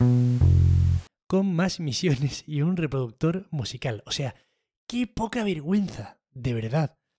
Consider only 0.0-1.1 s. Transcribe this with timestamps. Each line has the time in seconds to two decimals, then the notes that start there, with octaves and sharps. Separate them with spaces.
0.01 B2
0.41 F1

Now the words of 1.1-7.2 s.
con más misiones y un reproductor musical. O sea, qué poca vergüenza, de verdad.